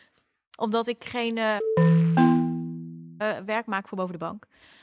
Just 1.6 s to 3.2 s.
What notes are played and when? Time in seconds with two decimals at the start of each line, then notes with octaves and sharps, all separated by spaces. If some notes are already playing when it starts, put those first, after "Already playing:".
Already playing: A4
1.77 E3
2.17 B3 E4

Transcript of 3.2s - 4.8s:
werk maak voor boven de bank.